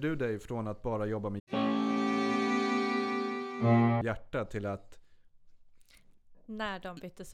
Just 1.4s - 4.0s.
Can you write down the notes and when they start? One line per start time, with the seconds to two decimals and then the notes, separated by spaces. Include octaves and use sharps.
1.53 A3 B3 C#4 G4 C#5
3.62 A#2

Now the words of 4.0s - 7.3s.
hjärta till att När de byttes